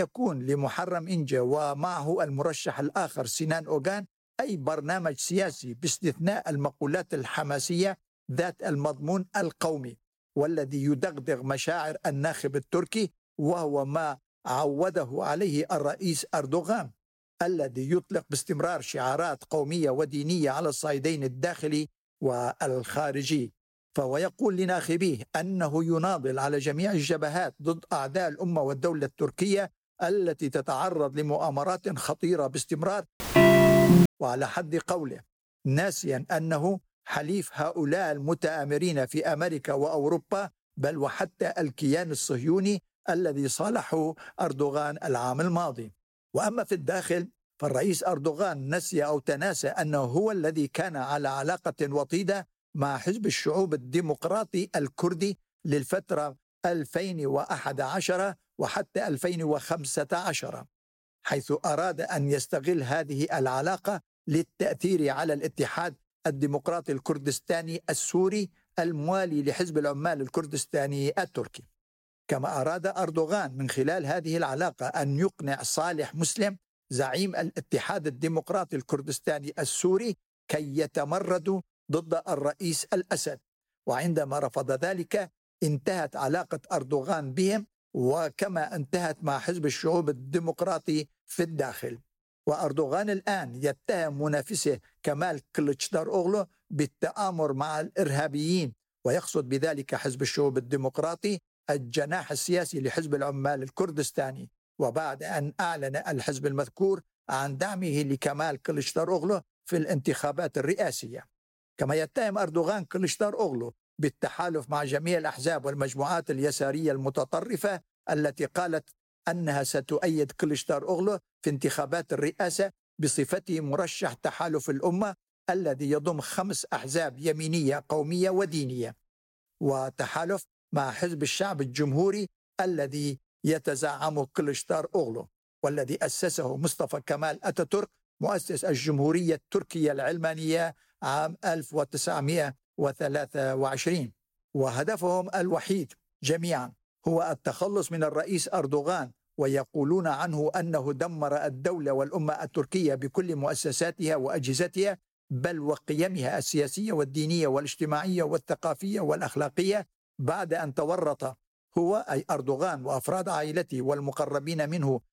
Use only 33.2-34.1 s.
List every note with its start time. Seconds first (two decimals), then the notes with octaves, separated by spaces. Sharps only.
33.36 C#3 G3 F4 E5
33.89 F3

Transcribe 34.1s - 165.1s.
وعلى حد قوله ناسيا أنه حليف هؤلاء المتآمرين في أمريكا وأوروبا بل وحتى الكيان الصهيوني الذي صالحه أردوغان العام الماضي. وأما في الداخل فالرئيس أردوغان نسي أو تناسى أنه هو الذي كان على علاقة وطيدة مع حزب الشعوب الديمقراطي الكردي للفترة 2011 وحتى 2015 حيث أراد أن يستغل هذه العلاقة للتأثير على الاتحاد الديمقراطي الكردستاني السوري الموالي لحزب العمال الكردستاني التركي. كما أراد أردوغان من خلال هذه العلاقة أن يقنع صالح مسلم زعيم الاتحاد الديمقراطي الكردستاني السوري كي يتمردوا ضد الرئيس الأسد. وعندما رفض ذلك انتهت علاقة أردوغان بهم وكما انتهت مع حزب الشعوب الديمقراطي في الداخل. وأردوغان الآن يتهم منافسه كمال كلتشدار أوغلو بالتآمر مع الإرهابيين ويقصد بذلك حزب الشعوب الديمقراطي الجناح السياسي لحزب العمال الكردستاني. وبعد أن أعلن الحزب المذكور عن دعمه لكمال كلشتار أوغلو في الانتخابات الرئاسية. كما يتهم أردوغان كلشتار أوغلو بالتحالف مع جميع الأحزاب والمجموعات اليسارية المتطرفة التي قالت أنها ستؤيد كلشتار أوغلو في انتخابات الرئاسة بصفته مرشح تحالف الأمة الذي يضم خمس أحزاب يمينية قومية ودينية. وتحالف مع حزب الشعب الجمهوري الذي يتزعمه كلشتار أوغلو والذي أسسه مصطفى كمال أتاتورك مؤسس الجمهورية التركية العلمانية عام 1923 وهدفهم الوحيد جميعا هو التخلص من الرئيس أردوغان ويقولون عنه أنه دمر الدولة والأمة التركية بكل مؤسساتها وأجهزتها بل وقيمها السياسية والدينية والاجتماعية والثقافية والأخلاقية بعد أن تورط هو أي أردوغان وأفراد عائلته والمقربين منه